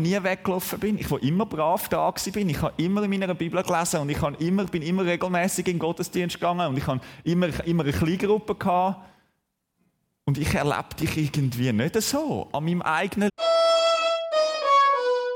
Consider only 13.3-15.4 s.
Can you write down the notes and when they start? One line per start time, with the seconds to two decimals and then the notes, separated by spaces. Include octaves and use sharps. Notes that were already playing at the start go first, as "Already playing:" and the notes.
13.40 E5
14.33 D#5
14.64 C#5
14.96 B4